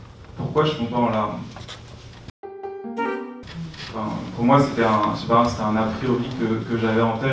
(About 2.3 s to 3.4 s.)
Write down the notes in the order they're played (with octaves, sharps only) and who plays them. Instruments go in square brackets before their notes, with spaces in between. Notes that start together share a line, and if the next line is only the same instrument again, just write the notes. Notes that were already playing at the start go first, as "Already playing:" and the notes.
[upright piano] G4
G4
A#3
[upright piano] C#4 [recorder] A#4
[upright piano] B3 [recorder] G4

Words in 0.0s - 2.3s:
pourquoi je ne pas en larmes?